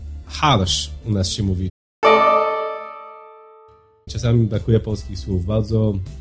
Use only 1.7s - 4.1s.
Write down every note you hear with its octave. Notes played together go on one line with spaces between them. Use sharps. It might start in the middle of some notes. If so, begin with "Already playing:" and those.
A4 D5 D#5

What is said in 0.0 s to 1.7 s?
harsh, u nas się mówi.